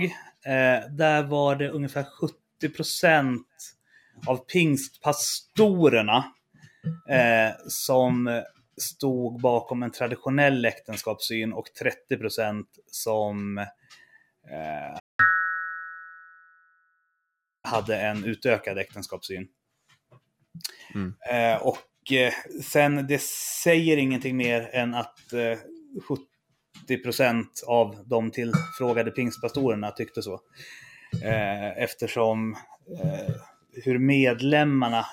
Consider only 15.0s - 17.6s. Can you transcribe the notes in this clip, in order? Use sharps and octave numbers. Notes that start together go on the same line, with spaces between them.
E6 F#6 G#6 A#6